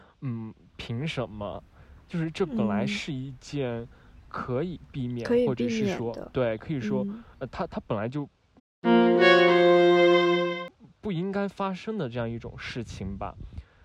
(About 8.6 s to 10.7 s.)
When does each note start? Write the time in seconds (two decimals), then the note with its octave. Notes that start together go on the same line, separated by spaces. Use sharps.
8.85 F3 A#3
9.18 F#4 C#5
9.49 C5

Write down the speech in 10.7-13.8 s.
不应该发生的这样一种事情吧。